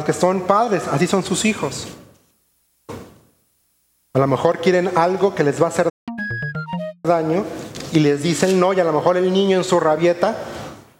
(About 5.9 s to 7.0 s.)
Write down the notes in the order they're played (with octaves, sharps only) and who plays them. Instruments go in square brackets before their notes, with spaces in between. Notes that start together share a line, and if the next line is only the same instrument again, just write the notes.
[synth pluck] A#3
[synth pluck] G#3 [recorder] G#6
[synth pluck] A#2
D3
[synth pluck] D#3 [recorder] F6
[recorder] A#5
[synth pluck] F3
[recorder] D#5